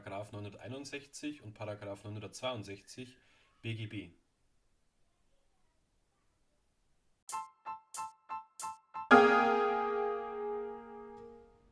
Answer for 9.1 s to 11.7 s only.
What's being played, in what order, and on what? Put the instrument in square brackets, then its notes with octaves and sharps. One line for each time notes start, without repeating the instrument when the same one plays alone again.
[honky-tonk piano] A#3 G#4 G5 D#6 F6 G#6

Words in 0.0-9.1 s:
961 und§ 962 BGB